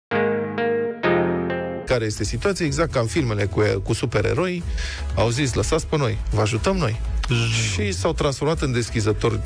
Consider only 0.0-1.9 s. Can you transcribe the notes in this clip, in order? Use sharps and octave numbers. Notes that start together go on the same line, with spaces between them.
G#2 D#3 G#3 A#3
A#3
F2 C3 F3 G#3 D#4
C4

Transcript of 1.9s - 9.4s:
care este situația, exact ca în filmele cu, cu supereroi, au zis, lăsați pe noi, vă ajutăm noi. și s-au transformat în deschizători